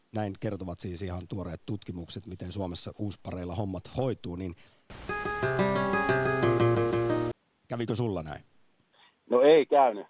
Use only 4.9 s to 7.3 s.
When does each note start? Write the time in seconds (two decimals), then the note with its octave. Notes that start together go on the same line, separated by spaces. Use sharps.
5.09 G#4
5.25 G#4
5.43 C3
5.59 G3
5.75 C#4
5.93 G#4
6.09 C3
6.25 G#4
6.43 A#2
6.60 A#2
6.76 A#2
6.93 A#2
7.10 D#4